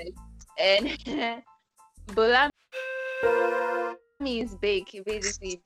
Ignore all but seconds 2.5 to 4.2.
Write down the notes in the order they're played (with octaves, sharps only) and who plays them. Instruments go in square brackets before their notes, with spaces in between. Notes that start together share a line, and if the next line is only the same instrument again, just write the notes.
[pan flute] C5
[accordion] A#3 F4 [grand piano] A#4 [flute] B4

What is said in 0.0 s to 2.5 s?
it. And bola